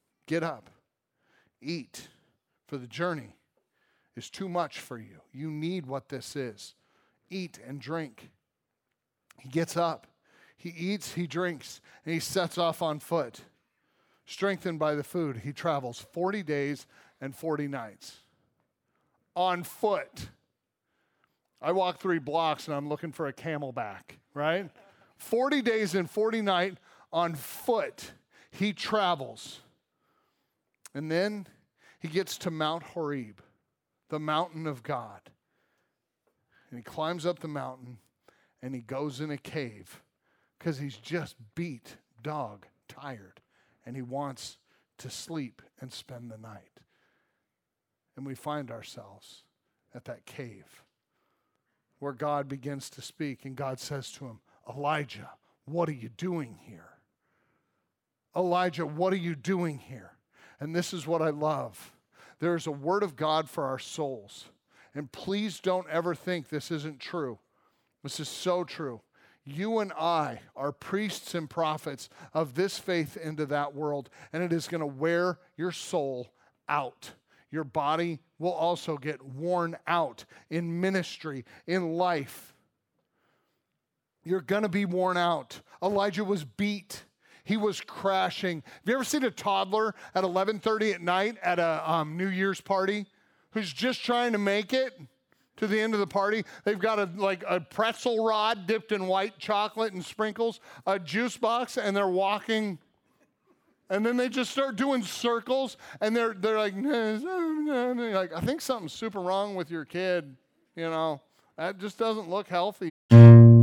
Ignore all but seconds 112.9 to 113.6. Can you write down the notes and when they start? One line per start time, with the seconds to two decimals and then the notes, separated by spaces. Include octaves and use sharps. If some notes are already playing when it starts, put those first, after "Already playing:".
113.11 A#2